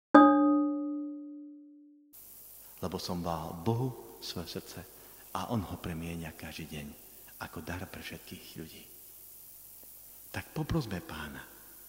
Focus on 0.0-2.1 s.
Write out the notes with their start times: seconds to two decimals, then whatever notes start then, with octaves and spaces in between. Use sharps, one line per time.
0.14 D4 C#5 D#6